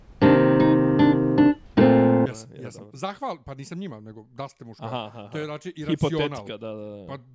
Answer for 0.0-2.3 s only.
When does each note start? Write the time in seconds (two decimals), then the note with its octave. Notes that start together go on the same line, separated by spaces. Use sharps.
0.21 C3 D#3 A#3 D4
0.60 D#4
0.99 D4
1.38 D4
1.77 A#2 A3 C4 D#4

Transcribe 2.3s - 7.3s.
A? jesam. dobro. Zahval, pa nisam njima, nego da ste. Aha, aha, To je znači iracional. Hipotetika, da, da, da. Pa